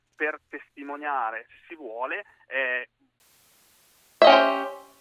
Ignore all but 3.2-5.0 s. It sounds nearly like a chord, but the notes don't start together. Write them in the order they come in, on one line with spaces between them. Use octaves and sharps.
E5 D#5 C#4 G4 C5